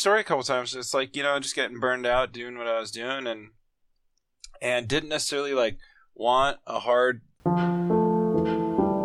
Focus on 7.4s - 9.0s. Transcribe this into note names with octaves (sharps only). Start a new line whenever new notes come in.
F3
A3
E3
G3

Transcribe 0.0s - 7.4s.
story a couple times. It's like you know, just getting burned out doing what I was doing, and and didn't necessarily like want a hard